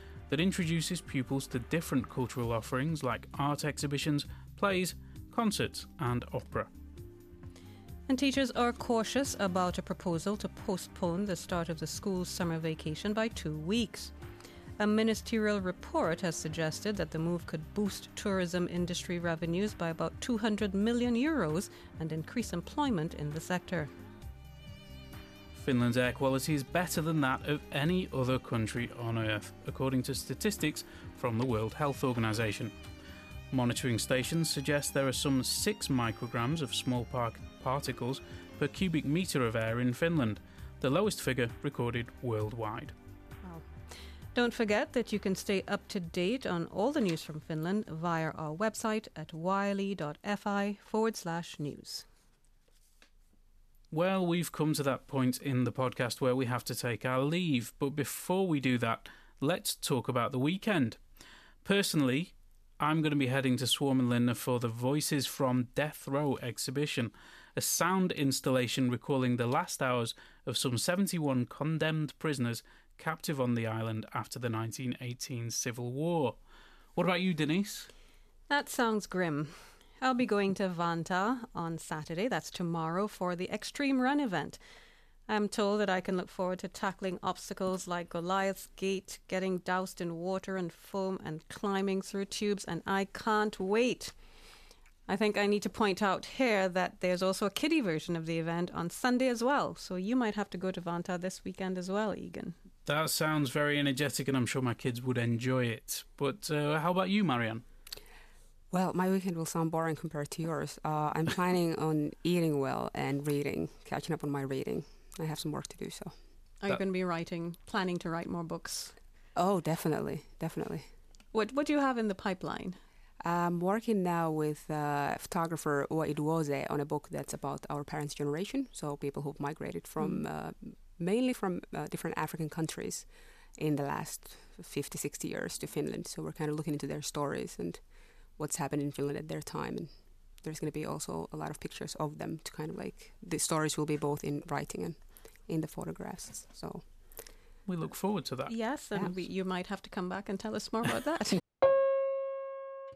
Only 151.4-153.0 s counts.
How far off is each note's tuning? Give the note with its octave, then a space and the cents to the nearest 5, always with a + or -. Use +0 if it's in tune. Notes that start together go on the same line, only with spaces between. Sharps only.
C#5 -40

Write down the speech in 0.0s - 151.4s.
that introduces pupils to different cultural offerings like art exhibitions, plays, concerts, and opera. And teachers are cautious about a proposal to postpone the start of the school's summer vacation by two weeks. A ministerial report has suggested that the move could boost tourism industry revenues by about 200 million euros and increase employment in the sector. Finland's air quality is better than that of any other country on Earth, according to statistics from the World Health Organization. Monitoring stations suggest there are some 6 micrograms of small particles per cubic metre of air in Finland, the lowest figure recorded worldwide. Don't forget that you can stay up to date on all the news from Finland via our website at yle.fi forward slash news. Well, we've come to that point in the podcast where we have to take our leave, but before we do that, let's talk about the weekend. Personally, I'm going to be heading to Suomenlinna for the Voices from Death Row exhibition, a sound installation recalling the last hours of some 71 condemned prisoners captive on the island after the 1918 Civil War. What about you, Denise? That sounds grim. I'll be going to Vantaa on Saturday, that's tomorrow, for the Extreme Run event. I'm told that I can look forward to tackling obstacles like Goliath's Gate, getting doused in water and foam, and climbing through tubes, and I can't wait. I think I need to point out here that there's also a kiddie version of the event on Sunday as well, so you might have to go to Vantaa this weekend as well, Egan. That sounds very energetic, and I'm sure my kids would enjoy it. But uh, how about you, Maryan? Well, my weekend will sound boring compared to yours. Uh, I'm planning on eating well and reading, catching up on my reading. I have some work to do. So, are you going to be writing, planning to write more books? Oh, definitely, definitely. What What do you have in the pipeline? I'm working now with uh, photographer Uwa Iduozee on a book that's about our parents' generation, so people who've migrated from mm. uh, mainly from uh, different African countries in the last 50, 60 years to Finland. So we're kind of looking into their stories and what's happened in Finland at their time and there's going to be also a lot of pictures of them to kind of like the stories will be both in writing and in the photographs. So we look forward to that. Yes, and we, you might have to come back and tell us more about that.